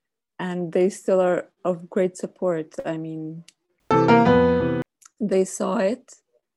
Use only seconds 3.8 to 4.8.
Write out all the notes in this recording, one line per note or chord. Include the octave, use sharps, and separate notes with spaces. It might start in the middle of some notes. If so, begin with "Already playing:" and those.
C3 E3 A4
A#3 A#4
F2 B3 B4
C3 E3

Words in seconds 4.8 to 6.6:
they saw it